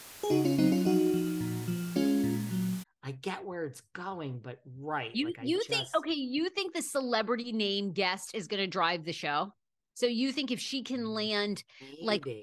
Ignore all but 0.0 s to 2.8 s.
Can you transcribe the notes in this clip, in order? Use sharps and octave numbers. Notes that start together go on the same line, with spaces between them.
G#4
C#3 D#4 F#4
C#4 F4
F#3 C4 D#4
C#4 F4
F3 D#4 F#4
F3
A#2
F3
G#3 C#4 F4
A#2
F#3